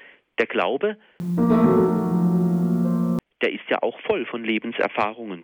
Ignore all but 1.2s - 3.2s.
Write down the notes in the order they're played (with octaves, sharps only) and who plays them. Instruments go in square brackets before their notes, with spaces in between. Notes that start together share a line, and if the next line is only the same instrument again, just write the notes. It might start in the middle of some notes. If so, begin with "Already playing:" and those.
Already playing: [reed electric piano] F3
[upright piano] A#3 [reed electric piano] D#4
[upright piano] A3
[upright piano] F#3 [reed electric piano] A#3
[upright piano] A3
[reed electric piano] F#4
F3
F4
A#3
C5